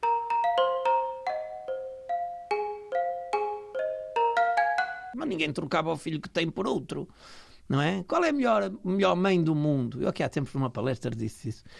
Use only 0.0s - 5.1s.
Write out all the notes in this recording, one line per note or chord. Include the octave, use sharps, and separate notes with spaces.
A#4 A#5
A#5
F5
C5 C6
C5 A#5
D#5 F#5
C5
F5
G#4 G#5
C5 F5
G#4 G#5
C5 D#5
A#4 A#5
F5 F6
F5 G#5 G#6
F#5 F#6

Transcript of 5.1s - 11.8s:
Mas ninguém trocava o filho que tem por outro. Não é? Qual é a melhor, melhor mãe do mundo? Eu aqui há tempos numa palestra disse isso.